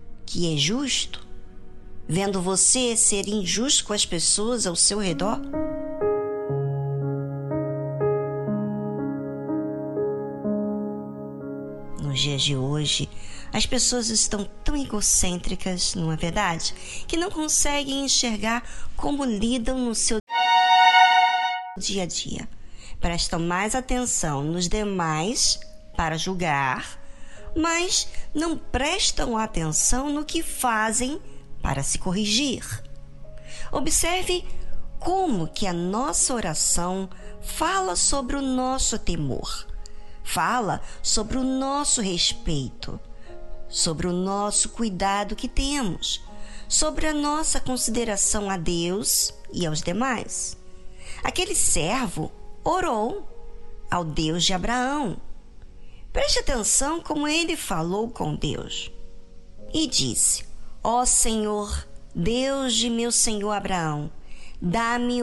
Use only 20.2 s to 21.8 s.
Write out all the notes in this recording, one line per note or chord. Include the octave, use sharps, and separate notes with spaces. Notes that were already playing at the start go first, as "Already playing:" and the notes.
F#5 A#5